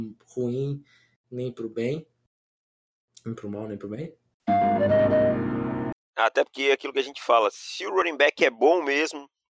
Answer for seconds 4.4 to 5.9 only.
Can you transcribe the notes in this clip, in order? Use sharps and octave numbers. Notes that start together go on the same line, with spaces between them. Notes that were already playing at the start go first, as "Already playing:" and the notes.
G2 F5
G#1 G#2
G#1 G#2
D5
C2 C3 D#5
A#1 A#2
D#5